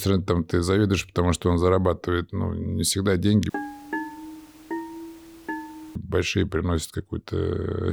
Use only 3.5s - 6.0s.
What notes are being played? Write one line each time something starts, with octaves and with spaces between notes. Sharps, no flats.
D4
D#4
E4
D#4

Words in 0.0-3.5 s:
стороны, там ты завидуешь, потому что он зарабатывает. Ну, не всегда деньги